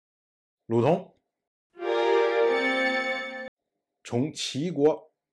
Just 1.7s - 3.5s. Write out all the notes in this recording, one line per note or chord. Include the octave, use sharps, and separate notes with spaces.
F4 G4 G#4 A#4 D5
A#3 C4 A6 C#7